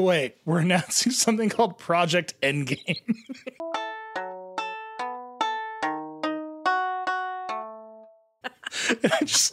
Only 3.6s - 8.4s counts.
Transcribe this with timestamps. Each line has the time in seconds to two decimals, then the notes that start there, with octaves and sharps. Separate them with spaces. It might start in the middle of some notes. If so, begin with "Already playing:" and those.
Already playing: E4
3.74 A4
4.16 F#3
4.58 A4
4.99 B3
5.41 A4
5.83 D#3
6.23 D#4
6.66 F#4
7.07 F#4
7.49 A3